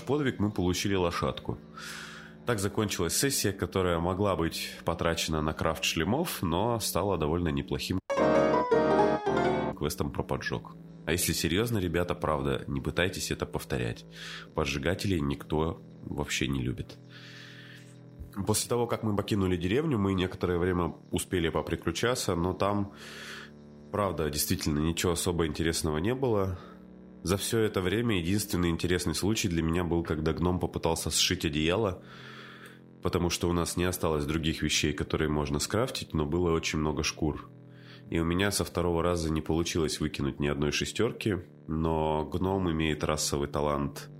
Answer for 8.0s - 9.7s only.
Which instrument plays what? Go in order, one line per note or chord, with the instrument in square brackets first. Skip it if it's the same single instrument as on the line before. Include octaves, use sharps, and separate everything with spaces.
[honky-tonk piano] C#5
[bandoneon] D2 C#3 F#3 A#3 D#4 [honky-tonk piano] C5
[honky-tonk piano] C#5
B4
[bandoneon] D2 C#3 F#3 A#3 D#4 [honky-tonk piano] A#4
[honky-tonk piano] G4
G#4
[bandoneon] D2 C3 F3 [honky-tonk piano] G4
[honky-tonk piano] F4
F#4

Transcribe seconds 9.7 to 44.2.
квестом про поджог. А если серьезно, ребята, правда, не пытайтесь это повторять. Поджигателей никто вообще не любит. После того, как мы покинули деревню, мы некоторое время успели поприключаться, но там, правда, действительно ничего особо интересного не было. За все это время единственный интересный случай для меня был, когда гном попытался сшить одеяло, потому что у нас не осталось других вещей, которые можно скрафтить, но было очень много шкур. И у меня со второго раза не получилось выкинуть ни одной шестерки, но гном имеет расовый талант